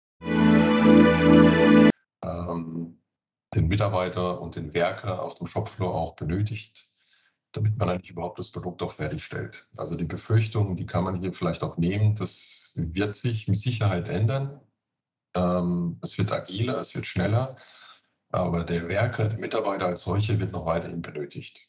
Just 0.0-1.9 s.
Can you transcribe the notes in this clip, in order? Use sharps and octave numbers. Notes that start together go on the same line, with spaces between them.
E2 E3 A3 D4 B4
D5
D5
D5